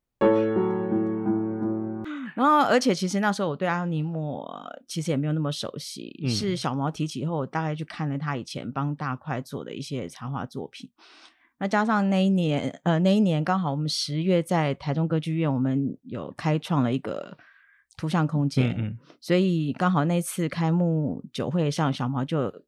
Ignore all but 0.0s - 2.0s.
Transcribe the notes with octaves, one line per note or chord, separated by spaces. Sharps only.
A2 A4 C#5
F#3
A2
A2
A2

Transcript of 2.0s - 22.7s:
然后，而且其实那时候我对阿尼莫其实也没有那么熟悉，是小毛提起以后，我大概去看了他以前帮大块做的一些插画作品。那加上那一年，呃，那一年刚好我们十月在台中歌剧院，我们有开创了一个图像空间，嗯，所以刚好那次开幕酒会上，小毛就